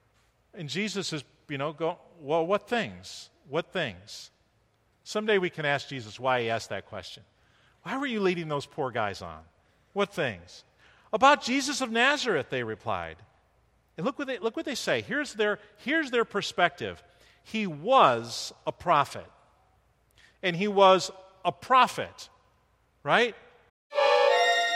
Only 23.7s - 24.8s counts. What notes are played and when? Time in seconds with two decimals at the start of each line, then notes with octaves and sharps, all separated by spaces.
23.95 A4 B4 C#5 D5 G#5
24.30 F5 A#6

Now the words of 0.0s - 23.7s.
And Jesus is you know, go, well, what things? What things? Someday we can ask Jesus why he asked that question. Why were you leading those poor guys on? What things? About Jesus of Nazareth, they replied. And look what they, look what they say. Here's their, here's their perspective. He was a prophet. And he was a prophet, right?